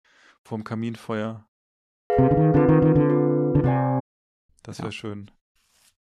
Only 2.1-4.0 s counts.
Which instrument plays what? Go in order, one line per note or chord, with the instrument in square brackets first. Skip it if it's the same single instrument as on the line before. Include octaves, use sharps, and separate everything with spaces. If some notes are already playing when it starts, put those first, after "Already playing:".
Already playing: [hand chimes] G#4 B4 F5
[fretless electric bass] C3
D3
D#3
[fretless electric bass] D3 [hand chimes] C4 F4 B4
[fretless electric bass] D#3
D#3
D3
[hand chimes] C4 F4 B4
[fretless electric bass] D3
[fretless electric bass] C3 [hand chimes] C4 G4 D5 G#5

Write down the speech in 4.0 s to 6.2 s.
Das wäre ja. schön.